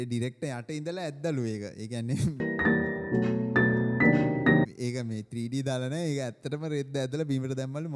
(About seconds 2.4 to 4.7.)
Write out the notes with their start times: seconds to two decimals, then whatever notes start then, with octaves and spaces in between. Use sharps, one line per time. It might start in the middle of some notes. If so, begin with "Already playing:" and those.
Already playing: E3 G3 A#3 A#6
2.59 A#6
2.65 E3 G3 A#3 A6
3.11 B2 F#3 A3
3.56 B2 F#3 A3 A6
4.00 C3 D#3 F#3 A#3 D4 B6
4.46 C3 D#3 F#3 A#3 D4 A#6